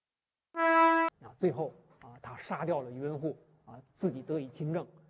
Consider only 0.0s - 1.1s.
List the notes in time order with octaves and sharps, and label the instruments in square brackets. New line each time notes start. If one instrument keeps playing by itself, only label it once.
[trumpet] E4